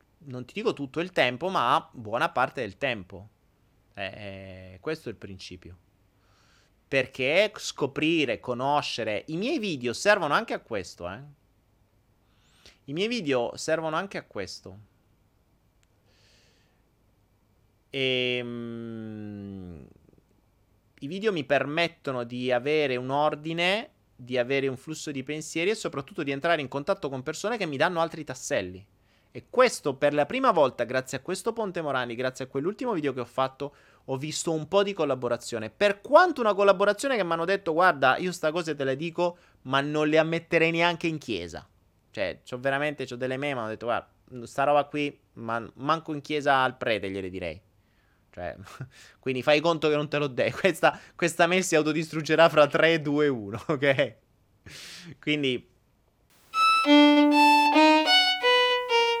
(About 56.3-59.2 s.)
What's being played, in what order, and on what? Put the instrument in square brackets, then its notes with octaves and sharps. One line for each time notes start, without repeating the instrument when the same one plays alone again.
[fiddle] E6
D4
A5
D#4
F#5
B4
A#4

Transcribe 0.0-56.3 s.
non ti dico tutto il tempo, ma buona parte del tempo. Eh, questo è il principio. Perché scoprire, conoscere, i miei video servono anche a questo, eh. I miei video servono anche a questo. E, mm, I video mi permettono di avere un ordine di avere un flusso di pensieri e soprattutto di entrare in contatto con persone che mi danno altri tasselli. E questo per la prima volta, grazie a questo Ponte Morani, grazie a quell'ultimo video che ho fatto, ho visto un po' di collaborazione. Per quanto una collaborazione che mi hanno detto, guarda, io sta cosa te le dico, ma non le ammetterei neanche in chiesa. Cioè, c'ho veramente, c'ho delle meme, hanno detto, guarda, sta roba qui, ma manco in chiesa al prete gliele direi. Cioè, quindi fai conto che non te l'ho detto. Questa, questa mail si autodistruggerà fra 3, 2, 1, ok? Quindi...